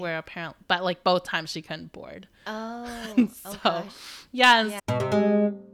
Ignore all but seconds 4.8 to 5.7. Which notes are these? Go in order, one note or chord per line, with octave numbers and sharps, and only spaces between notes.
B2
C3
G#3